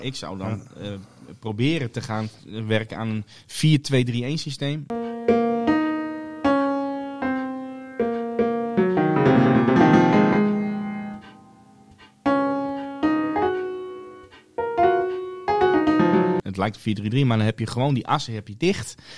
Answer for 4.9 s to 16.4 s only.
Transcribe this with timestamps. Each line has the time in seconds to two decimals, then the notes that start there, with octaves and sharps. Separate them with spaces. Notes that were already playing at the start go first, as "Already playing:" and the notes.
Already playing: A#3
5.28 A#3
5.67 D#4
6.44 C#4
7.22 C4
8.00 A#3
8.39 A#3
8.77 F#3
8.97 D#3
9.16 C#3
9.25 C3
9.35 A#2
9.46 C3
9.55 A#2
9.68 C3
9.76 F3
9.81 D#3
9.93 F3
10.13 G#3
10.32 G#3
12.26 C#4
13.03 D#4
13.36 G#4
13.42 F#4
14.58 A#4
14.78 F4
14.83 F#4
15.48 G#4
15.61 F#4
15.74 D#4
15.87 D#4
15.99 F3
16.13 F#3